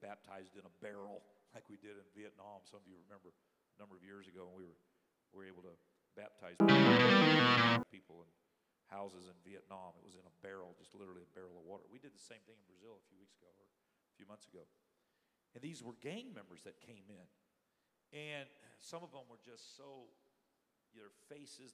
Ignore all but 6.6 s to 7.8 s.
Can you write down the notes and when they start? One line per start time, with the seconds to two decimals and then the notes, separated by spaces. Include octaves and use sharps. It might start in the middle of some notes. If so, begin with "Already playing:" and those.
Already playing: E3 G3 G#3
6.69 C#3
6.86 A#2 B3
6.99 B2
7.04 A#3
7.09 G3
7.22 D#3
7.39 B2
7.57 A#2